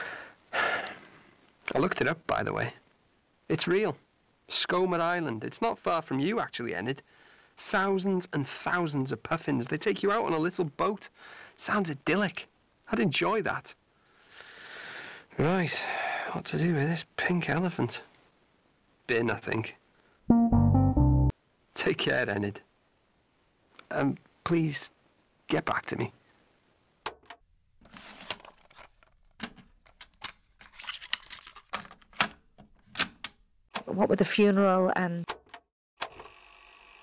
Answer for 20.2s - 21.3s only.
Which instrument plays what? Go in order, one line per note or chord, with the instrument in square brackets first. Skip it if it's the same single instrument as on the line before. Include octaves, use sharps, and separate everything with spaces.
[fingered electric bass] A#3
G1 G2 D3 A#3
C4
C2 C3 D4